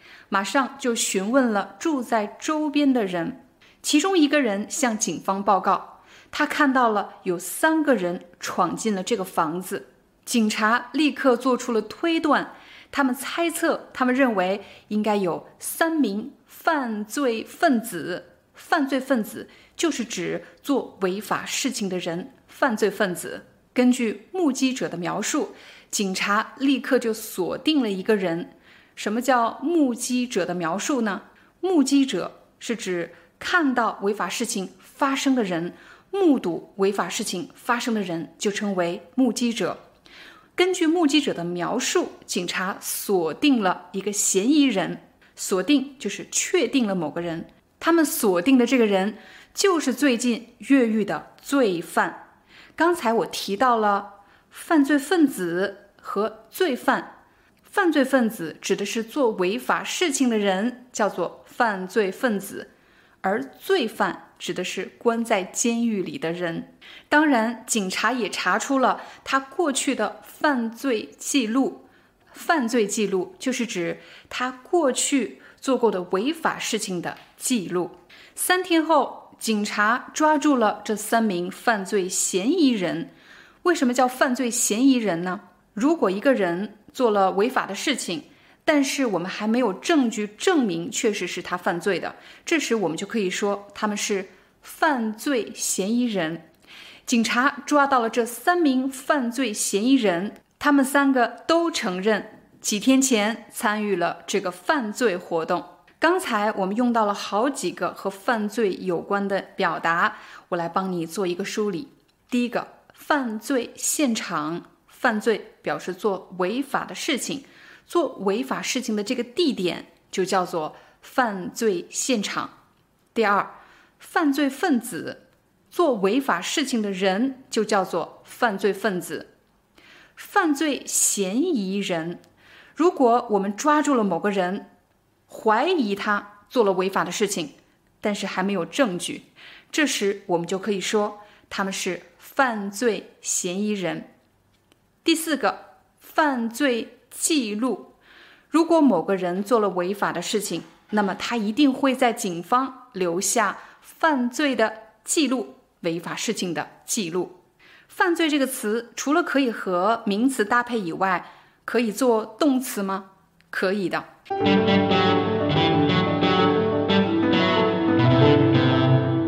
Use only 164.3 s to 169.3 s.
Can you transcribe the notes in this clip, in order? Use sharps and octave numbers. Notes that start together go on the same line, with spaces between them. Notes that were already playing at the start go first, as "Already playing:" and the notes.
Already playing: G4
D3
G3
A3
G3
D4
F#3 G4
D3
A3
D4
D3
E3 G4
D3
F#3 A3
D4
F#3 G4
D3
A3
D4
G3 A4
E3
B3
F#3
E4
A4
E3
B3
B2
E4
C3
D3 A4
E3
C3 B3
E4
A4
E3